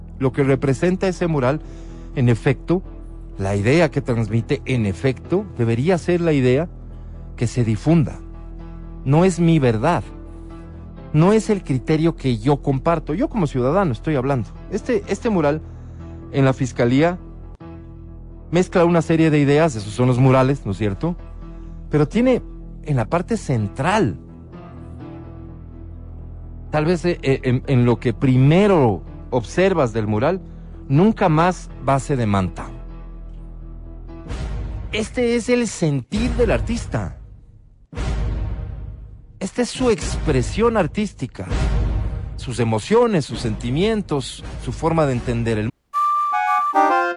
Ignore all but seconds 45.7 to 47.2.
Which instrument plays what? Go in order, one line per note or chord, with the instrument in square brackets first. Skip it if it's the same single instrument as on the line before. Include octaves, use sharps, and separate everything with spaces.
[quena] D6
[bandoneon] F#5 G#5
[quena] D6
[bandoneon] D4 D#4 G4 [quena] G5
[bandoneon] F4 C5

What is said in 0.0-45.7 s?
lo que representa ese mural, en efecto, la idea que transmite, en efecto, debería ser la idea que se difunda. No es mi verdad. No es el criterio que yo comparto. Yo como ciudadano estoy hablando. Este, este mural en la fiscalía mezcla una serie de ideas, esos son los murales, ¿no es cierto? Pero tiene en la parte central, tal vez eh, eh, en, en lo que primero observas del mural, nunca más base de manta. Este es el sentir del artista. Esta es su expresión artística, sus emociones, sus sentimientos, su forma de entender el